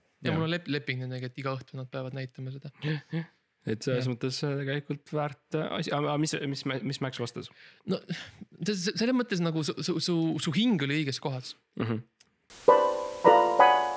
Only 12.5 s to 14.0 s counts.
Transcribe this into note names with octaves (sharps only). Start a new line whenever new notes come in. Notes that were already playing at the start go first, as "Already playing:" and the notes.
B4 C5 D5 A5 B5
F4 A4 B4 D5 A#5 B5
C#5 D5 F#5 G#5 B5 D#6